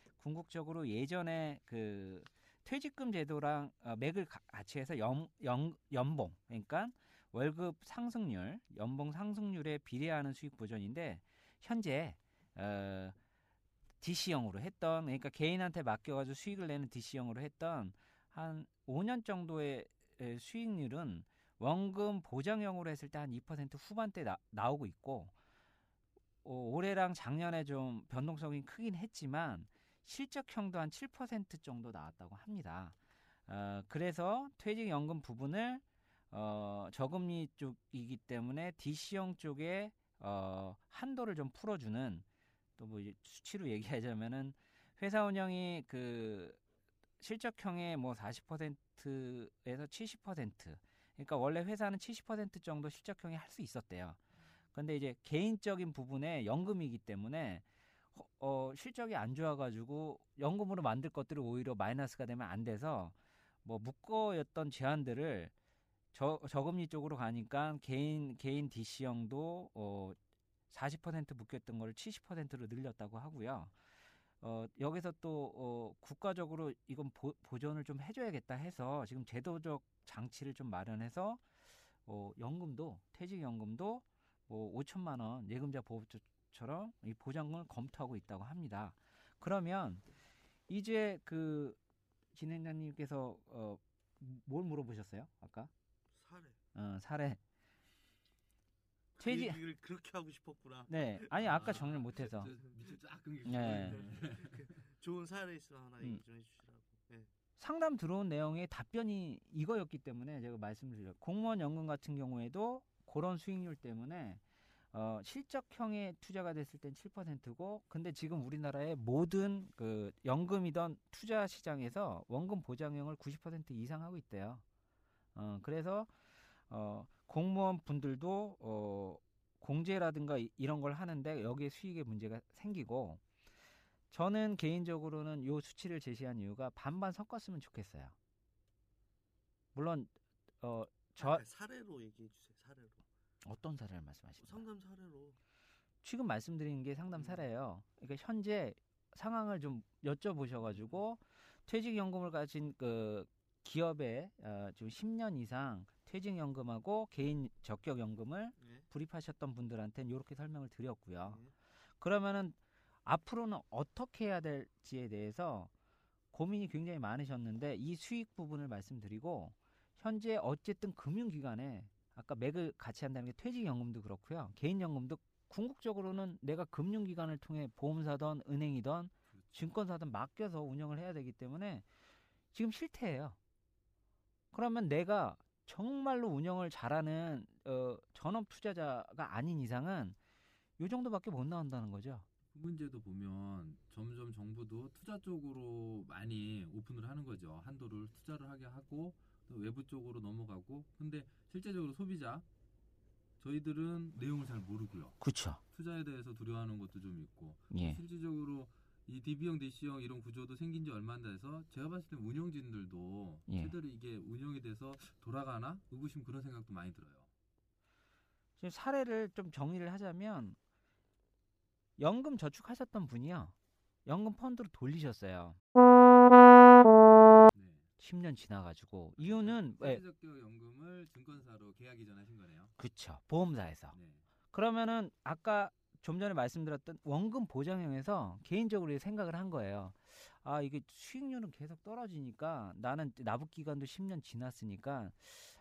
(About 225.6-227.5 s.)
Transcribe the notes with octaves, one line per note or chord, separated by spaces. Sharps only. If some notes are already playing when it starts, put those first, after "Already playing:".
B3
B3
A3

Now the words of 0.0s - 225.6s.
궁극적으로 예전에 그 퇴직금 제도랑 어, 맥을 가- 같이 해서 연, 연, 연봉 그러니까 월급 상승률, 연봉 상승률에 비례하는 수익 보전인데 현재 어, DC형으로 했던 그러니까 개인한테 맡겨가지고 수익을 내는 DC형으로 했던 한 5년 정도의 에, 수익률은 원금 보장형으로 했을 때 한 2% 후반대 나, 나오고 있고 어, 올해랑 작년에 좀 변동성이 크긴 했지만 실적형도 한 7% 정도 나왔다고 합니다. 어, 그래서 퇴직연금 부분을 어, 저금리 쪽이기 때문에 DC형 쪽에 어, 한도를 좀 풀어주는 또 뭐 수치로 얘기하자면은 회사 운영이 그 실적형의 뭐 40%에서 70% 그러니까 원래 회사는 70% 정도 실적형이 할 수 있었대요. 근데 이제 개인적인 부분에 연금이기 때문에 허- 어, 실적이 안 좋아가지고 연금으로 만들 것들이 오히려 마이너스가 되면 안 돼서 뭐 묶어였던 제한들을 저, 저금리 쪽으로 가니까 개인 개인 DC형도 어, 40% 묶였던 거를 70%로 늘렸다고 하고요. 어, 여기서 또 어, 국가적으로 이건 보, 보존을 좀 해줘야겠다 해서 지금 제도적 장치를 좀 마련해서 어, 연금도 퇴직연금도 뭐 5천만 원 예금자 보호처럼 이 보장을 검토하고 있다고 합니다. 그러면 이제 그 진행자님께서 어, 뭘 물어보셨어요? 아까 사례. 어, 사례. 그 퇴직 얘기를 그렇게 하고 싶었구나. 네 아니 아까 정리를 못해서 저 밑에 쫙 끊기고 네. 좋은 사례 있으면 하나 음. 얘기 좀 해주시라고. 네. 상담 들어온 내용의 답변이 이거였기 때문에 제가 말씀을 드려요. 공무원 연금 같은 경우에도 그런 수익률 때문에 어, 실적형의 투자가 됐을 땐 7%고 근데 지금 우리나라의 모든 그 연금이던 투자 시장에서 원금 보장형을 90% 이상 하고 있대요. 어, 그래서 어, 공무원 분들도 어, 공제라든가 이- 이런 걸 하는데 여기에 수익에 문제가 생기고 저는 개인적으로는 요 수치를 제시한 이유가 반반 섞었으면 좋겠어요. 물론 어, 저 아까 사례로 얘기해 주세요. 사례로. 어떤 사례를 말씀하시는 거예요? 상담 사례로. 지금 말씀드린 게 상담 음. 사례예요. 그러니까 현재 상황을 좀 여쭤보셔가지고 퇴직연금을 가진 그 기업에 어, 지금 10년 이상 퇴직연금하고 개인 적격연금을 네. 불입하셨던 분들한테는 이렇게 설명을 드렸고요. 네. 그러면은 앞으로는 어떻게 해야 될지에 대해서 고민이 굉장히 많으셨는데 이 수익 부분을 말씀드리고 현재 어쨌든 금융기관에 아까 맥을 같이 한다는 게 퇴직연금도 그렇고요. 개인연금도 궁극적으로는 내가 금융기관을 통해 보험사든 은행이든 증권사든 맡겨서 운영을 해야 되기 때문에 지금 실태예요. 그러면 내가 정말로 운영을 잘하는 어, 전업 투자자가 아닌 이상은 요 정도밖에 못 나온다는 거죠. 그 문제도 보면 점점 정부도 투자 쪽으로 많이 오픈을 하는 거죠. 한도를 투자를 하게 하고 또 외부 쪽으로 넘어가고 근데 실제적으로 소비자 저희들은 내용을 잘 모르고요. 그렇죠. 투자에 대해서 두려워하는 것도 좀 있고 예. 실질적으로 이 DB형, DC형 이런 구조도 생긴 지 얼마 안 돼서 제가 봤을 때 운영진들도 예. 제대로 이게 운영이 돼서 돌아가나 의구심 그런 생각도 많이 들어요. 지금 사례를 좀 정리를 하자면 연금 저축하셨던 분이요. 연금 펀드로 돌리셨어요.